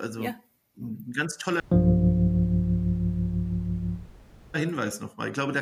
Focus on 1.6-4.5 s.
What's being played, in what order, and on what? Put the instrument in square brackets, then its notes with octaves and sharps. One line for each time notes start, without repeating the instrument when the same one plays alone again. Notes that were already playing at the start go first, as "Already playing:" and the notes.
[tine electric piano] B1 G2 F3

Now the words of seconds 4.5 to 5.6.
Hinweis nochmal. Ich glaube, da